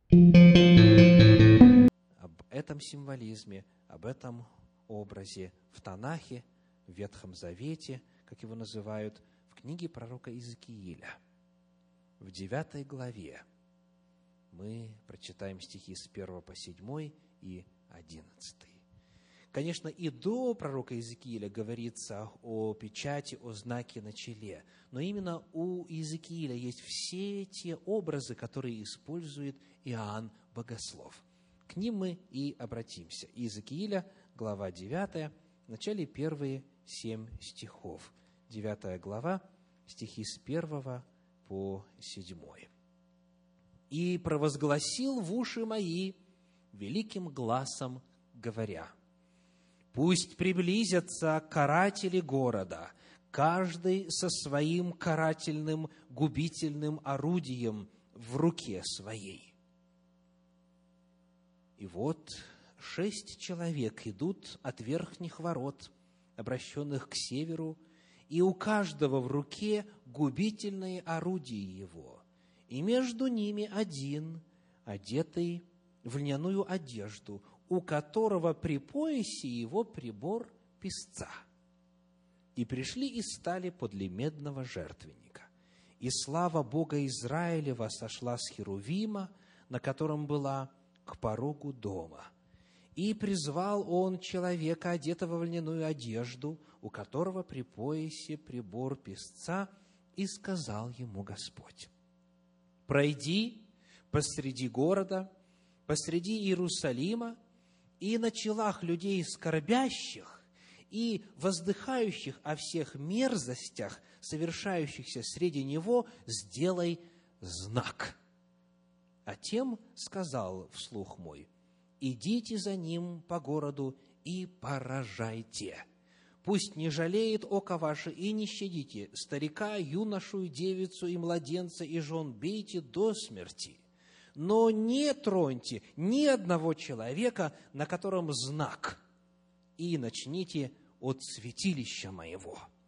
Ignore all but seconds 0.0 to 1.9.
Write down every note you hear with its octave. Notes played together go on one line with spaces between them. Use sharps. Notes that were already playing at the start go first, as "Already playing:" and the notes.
F3
F3
F3
A2
F3
A2
A2
B3